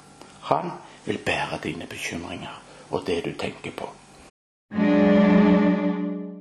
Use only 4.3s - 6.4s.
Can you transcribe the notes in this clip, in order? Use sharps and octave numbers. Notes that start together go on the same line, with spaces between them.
F#3 G#3 D4